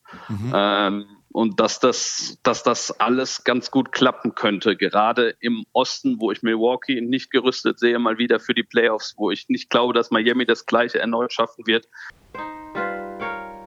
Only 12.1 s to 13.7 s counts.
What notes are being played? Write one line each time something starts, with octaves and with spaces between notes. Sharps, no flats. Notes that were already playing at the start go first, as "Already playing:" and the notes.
D#4 C5
G3 F4 B4 C5
A#4 C#5 F5 G5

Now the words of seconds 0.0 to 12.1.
Mhm. Ähm, und dass das, dass das alles ganz gut klappen könnte. Gerade im Osten, wo ich Milwaukee nicht gerüstet sehe, mal wieder für die Playoffs, wo ich nicht glaube, dass Miami das Gleiche erneut schaffen wird,